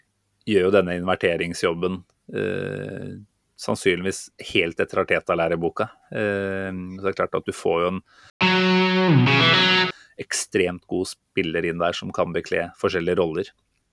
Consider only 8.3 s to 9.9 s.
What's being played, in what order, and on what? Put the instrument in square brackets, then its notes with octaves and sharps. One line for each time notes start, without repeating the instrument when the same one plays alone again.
[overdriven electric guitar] F#3
B2
C#3
E3
F#3